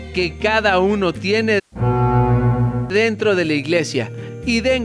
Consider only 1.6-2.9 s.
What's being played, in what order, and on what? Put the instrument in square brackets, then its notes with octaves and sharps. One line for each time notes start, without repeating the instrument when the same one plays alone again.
[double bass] A#1 B2